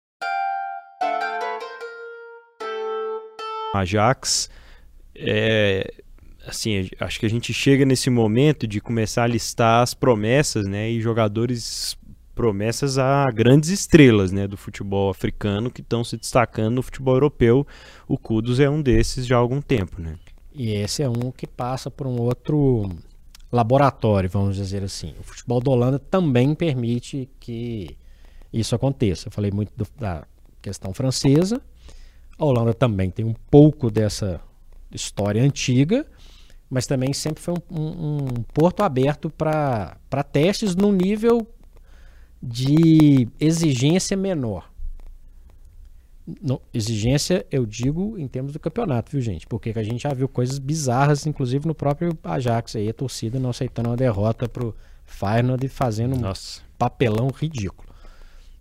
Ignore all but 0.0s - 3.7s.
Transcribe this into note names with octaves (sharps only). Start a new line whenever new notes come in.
F5 G5
A3 D4 F4 A4 E5 F#5
F5 G5
B4 C#5
A#4 C5
A#4
A3 D4 G4 A4
A4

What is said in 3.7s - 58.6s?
Ajax. É, assim, acho que a gente chega nesse momento de começar a listar as promessas, né, e jogadores promessas a grandes estrelas, né, do futebol africano que estão se destacando no futebol europeu. O Kudus é um desses já há algum tempo, né? E esse é um que passa por um outro laboratório, vamos dizer assim. O futebol da Holanda também permite que isso aconteça. Eu falei muito do, da questão francesa, a Holanda também tem um pouco dessa história antiga, mas também sempre foi um, um, um porto aberto para testes num nível de exigência menor. No, exigência, eu digo, em termos do campeonato, viu, gente? Porque a gente já viu coisas bizarras, inclusive no próprio Ajax aí, a torcida não aceitando uma derrota pro Feyenoord e fazendo Nossa. um papelão ridículo.